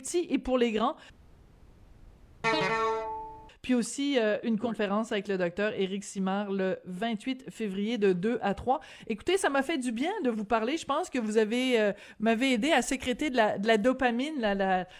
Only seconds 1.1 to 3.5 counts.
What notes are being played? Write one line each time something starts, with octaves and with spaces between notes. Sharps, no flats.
A3
D#4
F#3
A3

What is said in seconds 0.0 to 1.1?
petits et pour les grands,